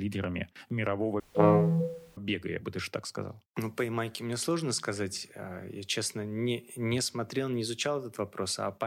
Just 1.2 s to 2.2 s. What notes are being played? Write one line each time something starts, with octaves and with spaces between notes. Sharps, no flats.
G#2 E3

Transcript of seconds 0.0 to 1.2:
лидерами мирового